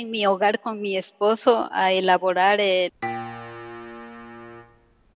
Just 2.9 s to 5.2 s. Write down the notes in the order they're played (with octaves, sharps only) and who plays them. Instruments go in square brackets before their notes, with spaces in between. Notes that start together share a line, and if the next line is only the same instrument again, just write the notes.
[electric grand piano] A#2 [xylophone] G5 B6